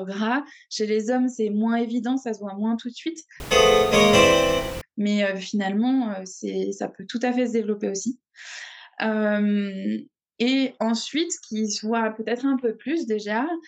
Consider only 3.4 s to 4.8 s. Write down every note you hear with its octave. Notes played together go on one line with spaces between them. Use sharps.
F3 A3 B3 G#4
G#3 A#3 C#4 A#4 C#5
E3 C4 E4 C5 D5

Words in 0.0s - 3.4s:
gras. Chez les hommes, c'est moins évident, ça se voit moins tout de suite,